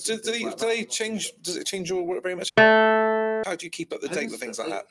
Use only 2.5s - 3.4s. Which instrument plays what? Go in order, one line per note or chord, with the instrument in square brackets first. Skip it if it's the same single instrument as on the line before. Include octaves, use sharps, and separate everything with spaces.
[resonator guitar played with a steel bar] A3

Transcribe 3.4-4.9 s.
How do you keep up the date with things like that?